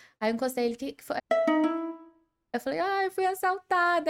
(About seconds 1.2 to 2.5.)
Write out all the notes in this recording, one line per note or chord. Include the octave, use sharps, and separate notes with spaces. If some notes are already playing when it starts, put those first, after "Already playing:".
E5
D#4
E4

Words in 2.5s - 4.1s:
eu falei, ah, eu fui assaltada.